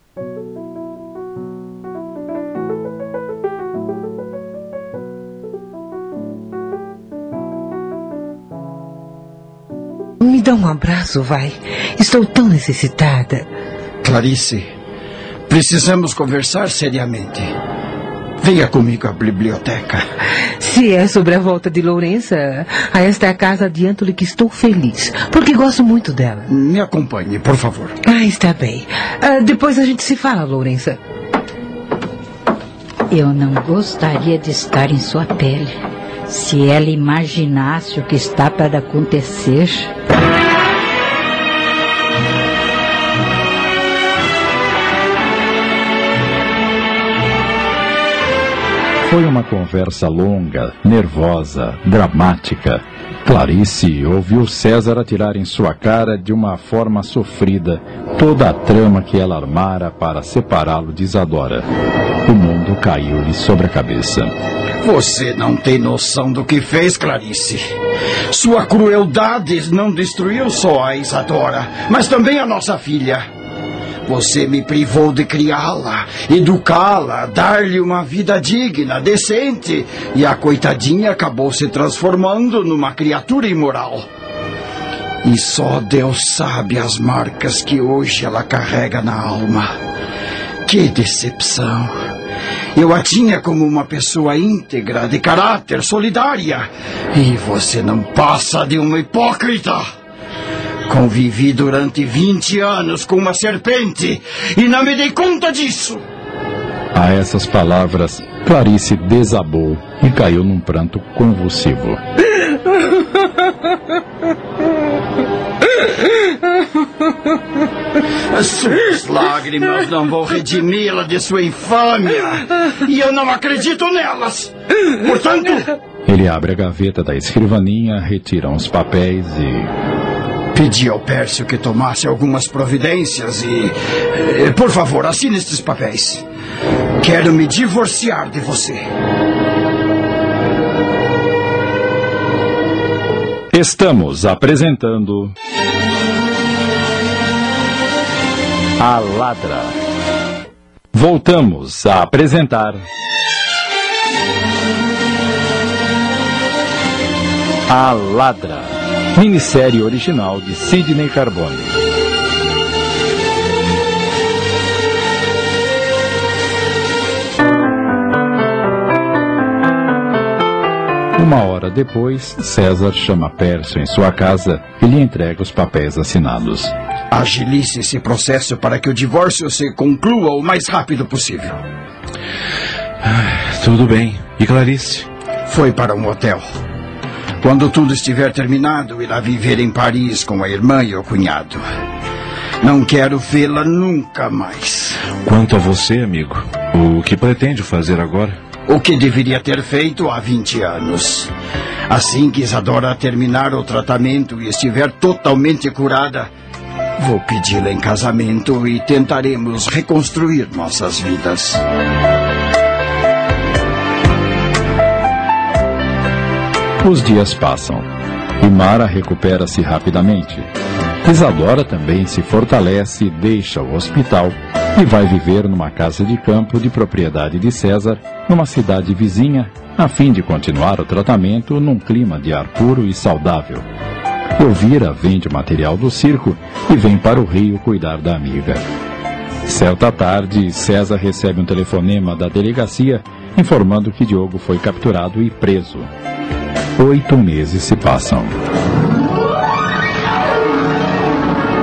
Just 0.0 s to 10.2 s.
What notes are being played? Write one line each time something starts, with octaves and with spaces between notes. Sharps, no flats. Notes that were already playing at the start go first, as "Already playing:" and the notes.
B2 F#3 C#5
A4
E4
E4
E4
F#4
B2 F#3
F#4
E4
D4
E4
D4
A2 E3 F#4
A4
B4
C#5
B4
A4
G4
F#4
A2 F#3 E4
G4
A4
B4
C#5
D5
C#5
B2 F#3 B4
A4
G4
E4
F#4
A2 F#3 D4
F#4
G4
D4
B2 F#3 E4
E4
F#4
E4
D4
C#3 E3 E4
B2 F#3 D4
E4
G4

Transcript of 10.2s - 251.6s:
me dá um abraço, vai. Estou tão necessitada. Clarice, precisamos conversar seriamente. Venha comigo à biblioteca. Se é sobre a volta de Lourença a esta casa, adianto-lhe que estou feliz, porque gosto muito dela. Me acompanhe, por favor. Ah, está bem. Ah, depois a gente se fala, Lourença. Eu não gostaria de estar em sua pele. Se ela imaginasse o que está para acontecer. Foi uma conversa longa, nervosa, dramática. Clarice ouviu César atirar em sua cara de uma forma sofrida toda a trama que ela armara para separá-lo de Isadora. O mundo caiu-lhe sobre a cabeça. Você não tem noção do que fez, Clarice. Sua crueldade não destruiu só a Isadora, mas também a nossa filha. Você me privou de criá-la, educá-la, dar-lhe uma vida digna, decente, e a coitadinha acabou se transformando numa criatura imoral. E só Deus sabe as marcas que hoje ela carrega na alma. Que decepção! Eu a tinha como uma pessoa íntegra, de caráter, solidária. E você não passa de uma hipócrita. Convivi durante 20 anos com uma serpente e não me dei conta disso. A essas palavras, Clarice desabou e caiu num pranto convulsivo. Suas lágrimas não vão redimi-la de sua infâmia. E eu não acredito nelas. Portanto. Ele abre a gaveta da escrivaninha, retira uns papéis e. Pedi ao Pércio que tomasse algumas providências e. Eh, por favor, assine estes papéis. Quero me divorciar de você. Estamos apresentando. A Ladra. Voltamos a apresentar. A Ladra. Minissérie original de Sidney Carbone. Uma hora depois, César chama Pércio em sua casa e lhe entrega os papéis assinados. Agilice esse processo para que o divórcio se conclua o mais rápido possível. Ah, tudo bem. E Clarice? Foi para um hotel. Quando tudo estiver terminado, irá viver em Paris com a irmã e o cunhado. Não quero vê-la nunca mais. Quanto a você, amigo, o que pretende fazer agora? O que deveria ter feito há 20 anos. Assim que Isadora terminar o tratamento e estiver totalmente curada, vou pedi-la em casamento e tentaremos reconstruir nossas vidas. Os dias passam e Mara recupera-se rapidamente. Isadora também se fortalece, deixa o hospital e vai viver numa casa de campo de propriedade de César, numa cidade vizinha, a fim de continuar o tratamento num clima de ar puro e saudável. Elvira vende material do circo e vem para o Rio cuidar da amiga. Certa tarde, César recebe um telefonema da delegacia informando que Diogo foi capturado e preso. Oito meses se passam.